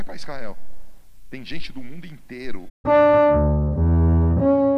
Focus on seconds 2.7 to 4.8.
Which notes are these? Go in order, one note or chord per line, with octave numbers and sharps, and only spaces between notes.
D4
D2
E2
C#4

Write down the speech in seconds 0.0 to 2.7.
para Israel. Tem gente do mundo inteiro,